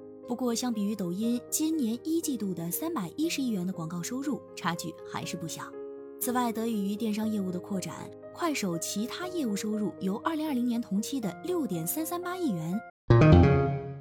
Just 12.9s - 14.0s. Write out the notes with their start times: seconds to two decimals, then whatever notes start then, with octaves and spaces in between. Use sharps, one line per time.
13.10 A#2
13.21 D#3
13.32 F2
13.43 C#3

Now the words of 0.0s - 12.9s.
不过，相比于抖音今年一季度的三百一十亿元的广告收入，差距还是不小。此外，得益于电商业务的扩展，快手其他业务收入由二零二零年同期的六点三三八亿元，